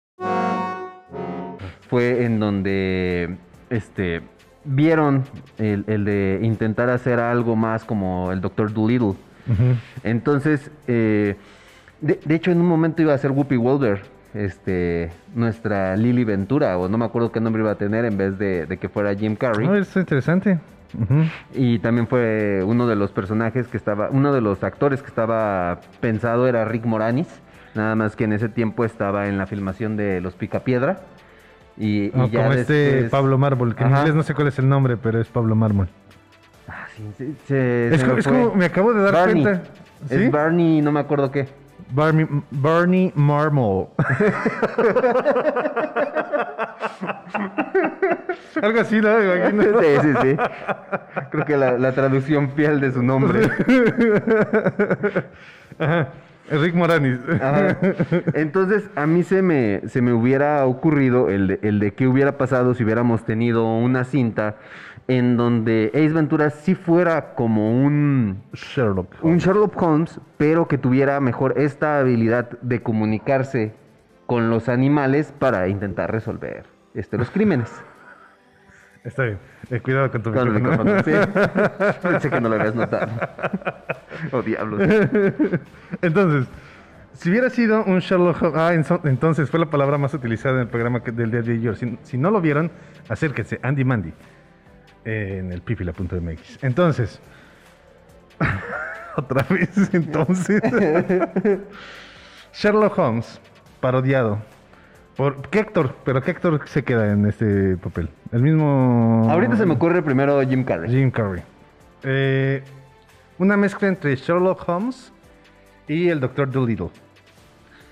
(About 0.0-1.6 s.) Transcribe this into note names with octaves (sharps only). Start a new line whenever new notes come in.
G#2 F#3 A#3 F#4
F2 C#3 F#3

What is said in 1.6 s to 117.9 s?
fue en donde, este, vieron el, el de intentar hacer algo más como el Doctor Dolittle. Ujú. Entonces, eh, de, de hecho, en un momento iba a ser Whoopi Wolver, este, nuestra Lily Ventura, o no me acuerdo qué nombre iba a tener en vez de, de que fuera Jim Carrey. No, esto es interesante. Y también fue uno de los personajes que estaba, uno de los actores que estaba pensado era Rick Moranis, nada más que en ese tiempo estaba en la filmación de Los Picapiedra. Y, y No, ya como este Pablo Mármol, que en inglés no sé cuál es el nombre, pero es Pablo Mármol. Ah, sí, sí, se- Es, como, me es fue. como- me acabo de dar Barney. cuenta. ¿Sí? Es Barney, no me acuerdo qué. Barney, Barney Marmol. Algo así, ¿no? Imagino. Sí, sí, sí. Creo que la, la traducción fiel de su nombre. Ajá. Rick Moranis. Ajá. Entonces, a mí se me, se me hubiera ocurrido el de, el de qué hubiera pasado si hubiéramos tenido una cinta en donde Ace Ventura sí fuera como un, Sherlock. un Sherlock Holmes, pero que tuviera mejor esta habilidad de comunicarse con los animales para intentar resolver este, los crímenes. Está bien. Eh, cuidado con tu Con el micrófono. sí. Pensé que no lo habías notado. Oh, diablos. Entonces, si hubiera sido un Sherlock Holmes. Ah, entonces fue la palabra más utilizada en el programa del día de ayer. Si, si no lo vieron, acérquense. Andy Mandy. eh, en el pipila.mx. Entonces. otra vez, entonces. Sherlock Holmes, parodiado. Por ¿Qué actor? Pero ¿qué actor se queda en este papel? El mismo. Ahorita se me ocurre primero Jim Carrey. Jim Carrey. Eh, una mezcla entre Sherlock Holmes y el Doctor Dolittle.